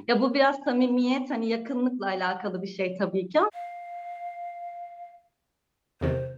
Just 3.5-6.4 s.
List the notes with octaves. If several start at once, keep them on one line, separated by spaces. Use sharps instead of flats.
F5
E2 C3 D#3 C5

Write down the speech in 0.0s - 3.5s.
Ya bu biraz samimiyet hani yakınlıkla alakalı bir şey tabii ki.